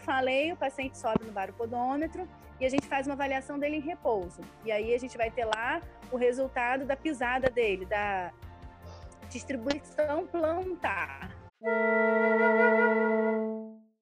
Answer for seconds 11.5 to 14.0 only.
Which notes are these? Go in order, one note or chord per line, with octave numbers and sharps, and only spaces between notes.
A3 A#4 E5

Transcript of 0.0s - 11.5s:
falei, o paciente sobe no baropodômetro e a gente faz uma avaliação dele em repouso. E aí a gente vai ter lá o resultado da pisada dele, da distribuição plantar